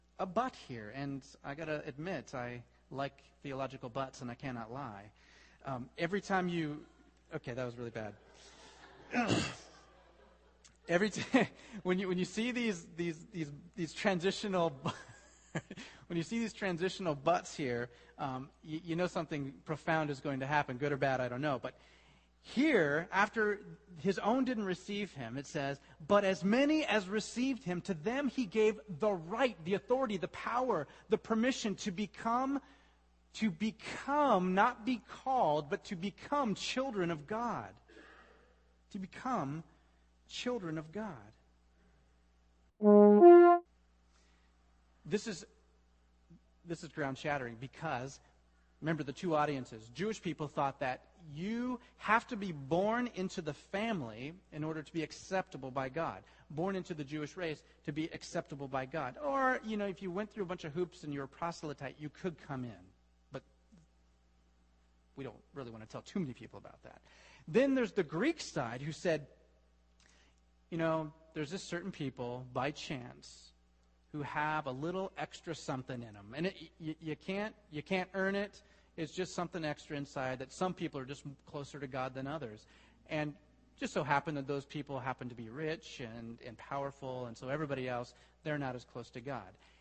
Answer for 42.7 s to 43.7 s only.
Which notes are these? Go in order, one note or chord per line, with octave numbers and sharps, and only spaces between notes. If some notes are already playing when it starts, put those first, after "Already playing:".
G#3
F4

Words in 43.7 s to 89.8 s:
This is, this is ground shattering because Remember the two audiences. Jewish people thought that you have to be born into the family in order to be acceptable by God. Born into the Jewish race to be acceptable by God. Or, you know, if you went through a bunch of hoops and you were a proselyte, you could come in. But we don't really want to tell too many people about that. Then there's the Greek side who said, you know, there's this certain people, by chance, who have a little extra something in them. And it, you, you, can't, you can't earn it. It's just something extra inside that some people are just closer to God than others. And just so happened that those people happen to be rich and, and powerful, and so everybody else, they're not as close to God.